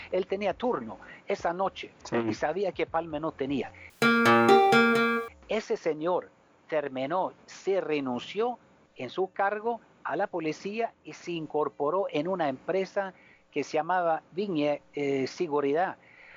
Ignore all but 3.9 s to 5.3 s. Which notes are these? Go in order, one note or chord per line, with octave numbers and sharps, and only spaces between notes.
A#3
A#2
G4
A#3
A#3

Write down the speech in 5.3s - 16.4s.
Ese señor terminó, se renunció en su cargo a la policía y se incorporó en una empresa que se llamaba Viñe eh, Seguridad,